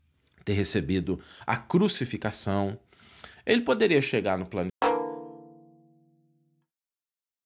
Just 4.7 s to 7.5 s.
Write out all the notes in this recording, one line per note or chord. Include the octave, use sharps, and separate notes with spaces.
D3 E3 A#3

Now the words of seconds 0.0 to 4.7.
ter recebido a crucificação, ele poderia chegar no plano